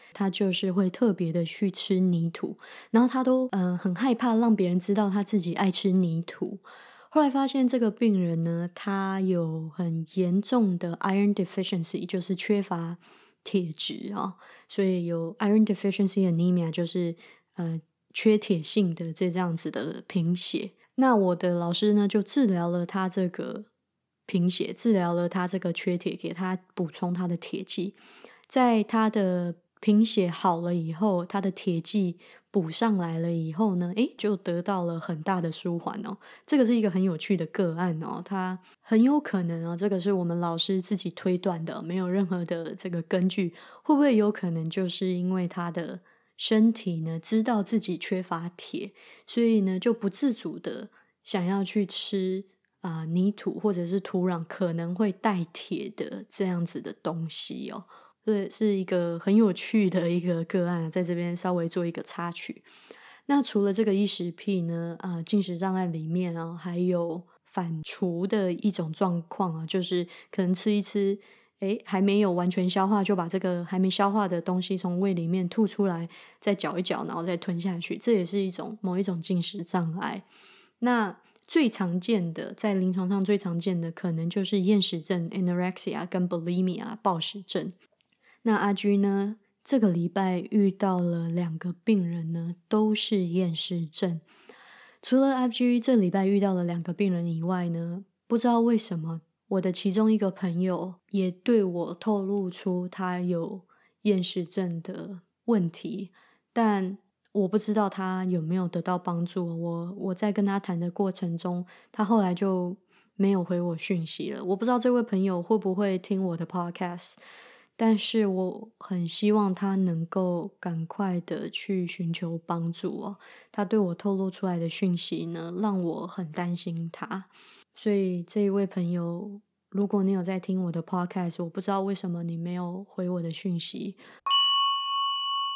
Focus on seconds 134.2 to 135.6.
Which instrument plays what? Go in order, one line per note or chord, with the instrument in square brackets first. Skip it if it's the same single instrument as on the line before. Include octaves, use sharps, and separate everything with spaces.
[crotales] C#6 F#7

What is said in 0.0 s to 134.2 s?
他就是会特别的去吃泥土，然后他都嗯很害怕让别人知道他自己爱吃泥土。后来发现这个病人呢，他有很严重的 iron deficiency，就是缺乏 铁质啊，所以有 iron deficiency anemia，就是 呃缺铁性的这这样子的贫血。那我的老师呢，就治疗了他这个贫血，治疗了他这个缺铁，给他补充他的铁剂，在他的。贫血好了以后，他的铁剂补上来了以后呢，诶，就得到了很大的舒缓哦。这个是一个很有趣的个案哦，他很有可能哦，这个是我们老师自己推断的，没有任何的这个根据。会不会有可能就是因为他的身体呢，知道自己缺乏铁，所以呢，就不自主的想要去吃啊泥土或者是土壤可能会带铁的这样子的东西哦。对，是一个很有趣的一个个案，在这边稍微做一个插曲。那除了这个异食癖呢，啊，进食障碍里面啊，还有反刍的一种状况啊，就是可能吃一吃，诶，还没有完全消化，就把这个还没消化的东西从胃里面吐出来，再嚼一嚼，然后再吞下去，这也是一种某一种进食障碍。那 最常见的，在临床上最常见的，可能就是厌食症 （anorexia） 跟 bulimia（ 暴食症）。那阿居呢？这个礼拜遇到了两个病人呢，都是厌食症。除了阿居这礼拜遇到了两个病人以外呢，不知道为什么我的其中一个朋友也对我透露出他有厌食症的问题，但我不知道他有没有得到帮助。我我在跟他谈的过程中，他后来就没有回我讯息了。我不知道这位朋友会不会听我的 podcast。但是我很希望他能够赶快的去寻求帮助哦。他对我透露出来的讯息呢，让我很担心他。所以这一位朋友，如果你有在听我的 podcast，我不知道为什么你没有回我的讯息。